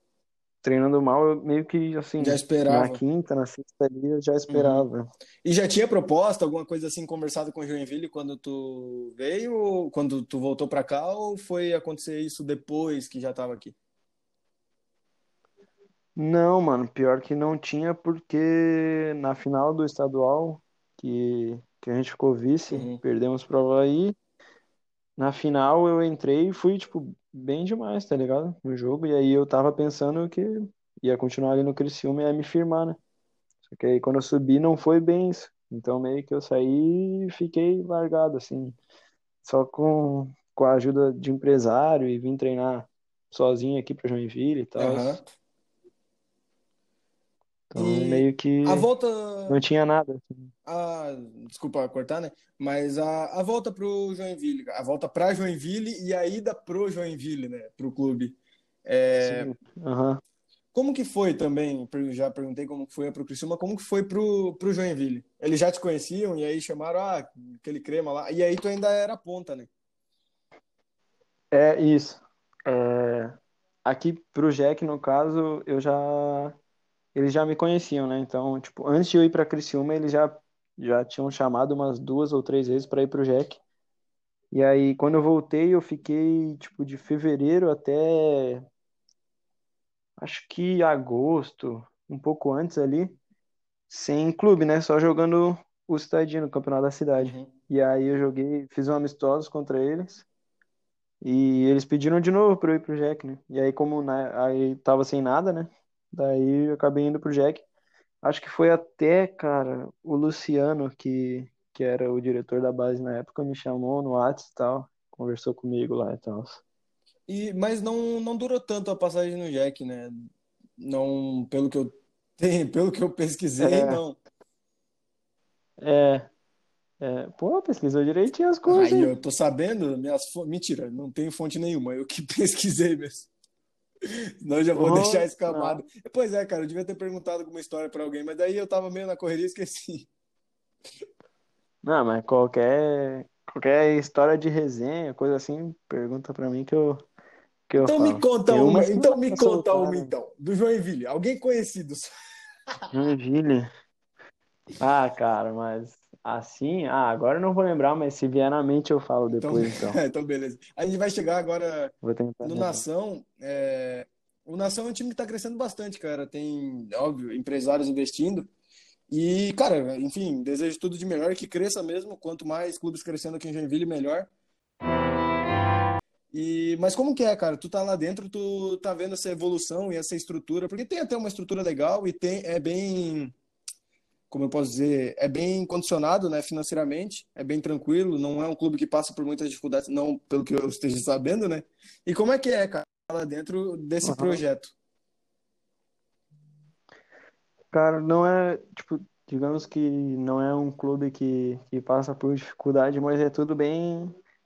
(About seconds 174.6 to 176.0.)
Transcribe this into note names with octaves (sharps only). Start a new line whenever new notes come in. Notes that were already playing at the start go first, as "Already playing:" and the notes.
E2 C3 E3 E4
E4
G2 E3 G3 F4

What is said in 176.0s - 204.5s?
E, mas como que é, cara? Tu tá lá dentro, tu tá vendo essa evolução e essa estrutura, porque tem até uma estrutura legal e tem, é bem, como eu posso dizer, é bem condicionado, né, financeiramente, é bem tranquilo, não é um clube que passa por muitas dificuldades, não pelo que eu esteja sabendo, né? E como é que é, cara, lá dentro desse Aham. projeto? Cara, não é, tipo, digamos que não é um clube que, que passa por dificuldade, mas é tudo bem,